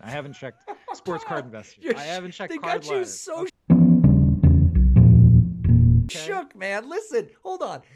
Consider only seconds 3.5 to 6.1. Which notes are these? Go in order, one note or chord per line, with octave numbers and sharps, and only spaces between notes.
E3 F3 B3 C#4
D#1 C#3 G3 D4
D#1 E2 C#3
B1
D1 E2 A#2 F3
E1 A#2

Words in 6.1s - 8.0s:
shook, man. Listen, hold on.